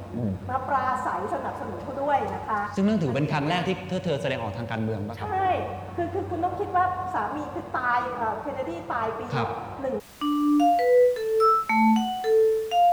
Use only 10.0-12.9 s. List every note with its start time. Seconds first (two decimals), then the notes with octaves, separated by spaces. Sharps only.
10.21 D4
10.60 F5
10.79 B4
11.16 A4
11.40 E6
11.69 A3
11.96 F#5
12.24 A4
12.71 F5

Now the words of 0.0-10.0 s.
มาปราศัยสนับสนุนเขาด้วยนะคะ ซึ่งนั่นถือเป็นครั้งแรกที่เธอเธอแสดงออกทางการเมืองป่ะครับ ใช่คือคือคุณต้องคิดว่าสามีคือตายเคนเนดีตายปี ครับ